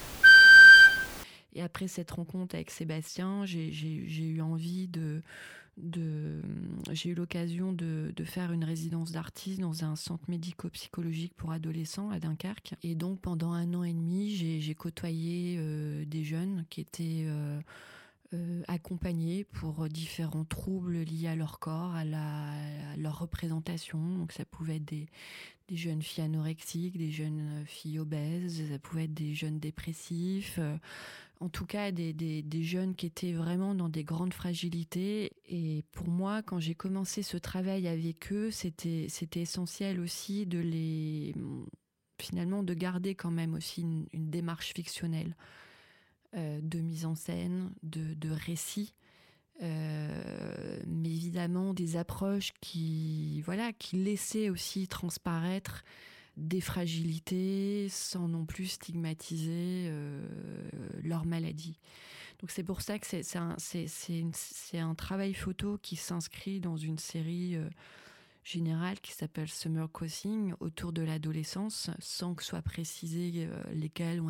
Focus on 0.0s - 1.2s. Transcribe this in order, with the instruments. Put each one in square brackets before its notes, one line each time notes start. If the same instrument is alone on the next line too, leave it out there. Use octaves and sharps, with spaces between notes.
[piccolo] G6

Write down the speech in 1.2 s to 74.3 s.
et après cette rencontre avec Sébastien j'ai eu envie de, de j'ai eu l'occasion de, de, faire une résidence d'artiste dans un centre médico-psychologique pour adolescents à Dunkerque. Et donc pendant un an et demi j'ai côtoyé euh, des jeunes qui étaient euh, euh, accompagnés pour différents troubles liés à leur corps, à, leur représentation. Donc ça pouvait être des, jeunes filles anorexiques, des jeunes filles obèses, ça pouvait être des jeunes dépressifs, euh, en tout cas des, jeunes qui étaient vraiment dans des grandes fragilités. Et pour moi, quand j'ai commencé ce travail avec eux, c'était essentiel aussi de les finalement de garder quand même aussi une démarche fictionnelle euh, de mise en scène, de, de récit, euh, mais évidemment des approches qui, voilà, qui laissaient aussi transparaître des fragilités sans non plus stigmatiser euh, leur maladie. Donc c'est pour ça que c'est un, un, travail photo qui s'inscrit dans une série générale qui s'appelle Summer Crossing autour de l'adolescence sans que soit précisé euh, lesquelles ont